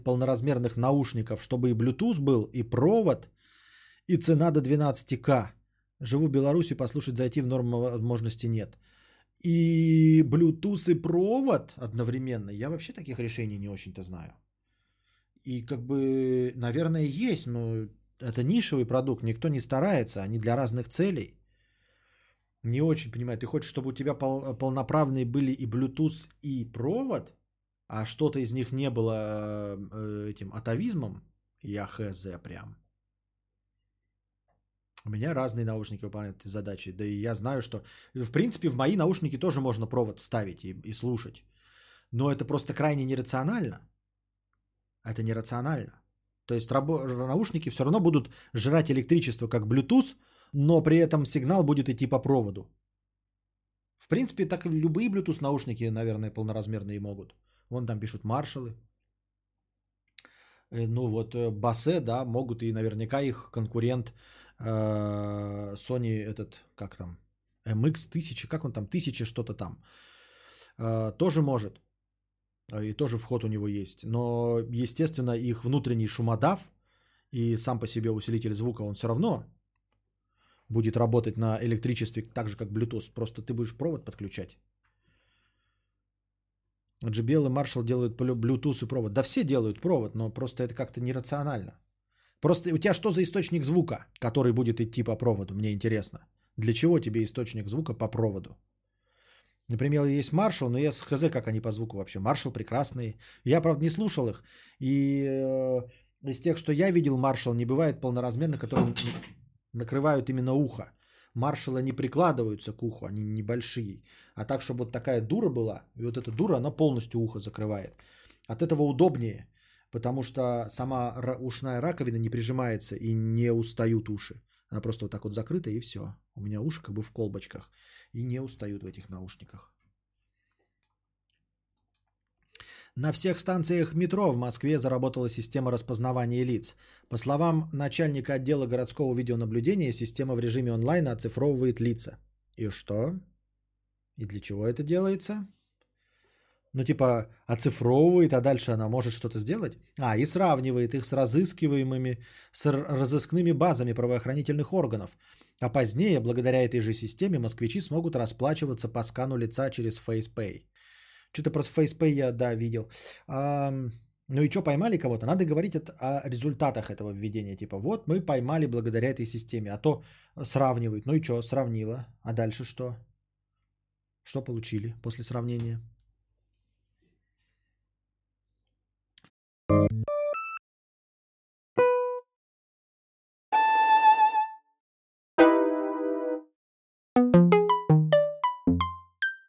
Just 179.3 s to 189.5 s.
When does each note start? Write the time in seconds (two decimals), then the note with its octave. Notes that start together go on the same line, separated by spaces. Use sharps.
179.70 G2 D#3 G#3 D#4 C5 D5
179.90 A2
180.08 D5
180.34 E6
181.79 B4
183.53 A5
185.38 D#4 E4 G4 B4
187.16 B3
187.34 F3
187.52 G#4
187.69 B5
187.90 D#3
188.12 D5
188.44 B5
188.67 F2
188.81 C6
189.22 G6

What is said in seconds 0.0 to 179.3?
полноразмерных наушников, чтобы и Bluetooth был, и провод, и цена до 12к? Живу в Беларуси, послушать зайти в норму возможности нет. И Bluetooth и провод одновременно. Я вообще таких решений не очень-то знаю. И как бы, наверное, есть, но это нишевый продукт, никто не старается, они для разных целей. Не очень понимаю. Ты хочешь, чтобы у тебя пол- полноправные были и Bluetooth, и провод, а что-то из них не было э, этим атовизмом? Я хз прям. У меня разные наушники выполняют эти задачи. Да и я знаю, что... В принципе, в мои наушники тоже можно провод вставить и, и слушать. Но это просто крайне нерационально. Это нерационально. То есть рабо- наушники все равно будут жрать электричество как Bluetooth, но при этом сигнал будет идти по проводу. В принципе, так и любые Bluetooth наушники, наверное, полноразмерные могут. Вон там пишут маршалы. Э, ну вот э, басе, да, могут и наверняка их конкурент э, Sony этот, как там, MX 1000, как он там, 1000 что-то там, тоже может. И тоже вход у него есть. Но, естественно, их внутренний шумодав и сам по себе усилитель звука, он все равно будет работать на электричестве так же, как Bluetooth. Просто ты будешь провод подключать. JBL и Marshall делают Bluetooth и провод. Да все делают провод, но просто это как-то нерационально. Просто у тебя что за источник звука, который будет идти по проводу? Мне интересно. Для чего тебе источник звука по проводу? Например, есть Marshall, но я с хз, как они по звуку вообще. Marshall прекрасные. Я, правда, не слушал их. И э, из тех, что я видел, Marshall не бывает полноразмерно, который накрывают именно ухо. Маршалы не прикладываются к уху, они небольшие. А так, чтобы вот такая дура была, и вот эта дура, она полностью ухо закрывает. От этого удобнее, потому что сама ушная раковина не прижимается и не устают уши. Она просто вот так вот закрыта и все. У меня уши как бы в колбочках и не устают в этих наушниках. На всех станциях метро в Москве заработала система распознавания лиц. По словам начальника отдела городского видеонаблюдения, система в режиме онлайн оцифровывает лица. И что? И для чего это делается? Ну, типа, оцифровывает, а дальше она может что-то сделать? А, и сравнивает их с разыскиваемыми, с разыскными базами правоохранительных органов. А позднее, благодаря этой же системе, москвичи смогут расплачиваться по скану лица через FacePay. Что-то про FacePay я, да, видел. А, Ну и что, поймали кого-то? Надо говорить о результатах этого введения. Типа, вот мы поймали благодаря этой системе. А то сравнивают. Ну и что, сравнила. А дальше что? Что получили после сравнения? В